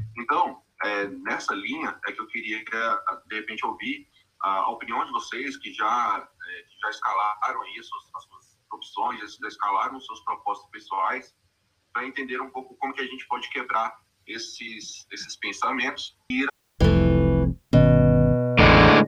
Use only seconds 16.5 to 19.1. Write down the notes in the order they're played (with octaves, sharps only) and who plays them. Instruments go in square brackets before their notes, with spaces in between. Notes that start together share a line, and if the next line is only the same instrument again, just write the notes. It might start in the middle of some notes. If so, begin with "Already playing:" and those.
[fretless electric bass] F1 C2 F2 [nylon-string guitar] E3 A3
[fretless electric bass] G1 D#3 C#4 [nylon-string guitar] B2
[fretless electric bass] A1 E2 [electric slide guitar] A2 D3 G#3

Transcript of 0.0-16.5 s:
Então, é, nessa linha é que eu queria, de repente, ouvir a opinião de vocês que já, é, que já escalaram isso, as suas opções, já escalaram os seus propósitos pessoais, para entender um pouco como que a gente pode quebrar esses, esses pensamentos e ir